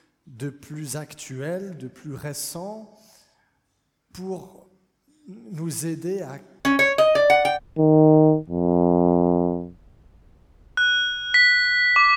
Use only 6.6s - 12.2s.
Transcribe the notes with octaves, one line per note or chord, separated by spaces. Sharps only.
C#4
C#5
D#5
D5
F#5
G5
D#3
F2
F#6
B6
D6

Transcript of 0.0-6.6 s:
de plus actuel, de plus récent, pour nous aider à